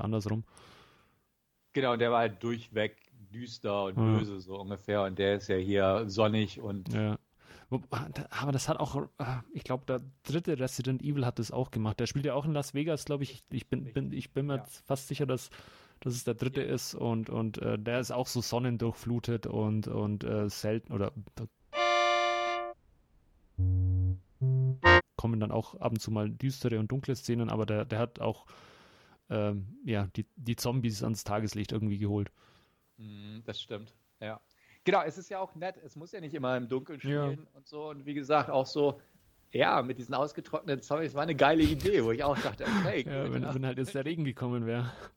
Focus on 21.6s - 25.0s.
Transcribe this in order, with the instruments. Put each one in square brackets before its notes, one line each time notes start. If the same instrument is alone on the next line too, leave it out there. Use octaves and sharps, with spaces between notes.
[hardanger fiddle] F4 D5
[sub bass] F#2
C3
[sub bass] F2 [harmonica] F3 A#5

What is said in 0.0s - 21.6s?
andersrum. Genau, und der war halt durchweg düster und ja. böse, so ungefähr. Und der ist ja hier sonnig und. Ja. Aber das hat auch, äh, ich glaube, der dritte Resident Evil hat das auch gemacht. Der spielt ja auch in Las Vegas, glaube ich. Ich bin, bin, ich bin mir ja. fast sicher, dass dass es der dritte ja. ist und, und äh, der ist auch so sonnendurchflutet und, und äh, selten oder da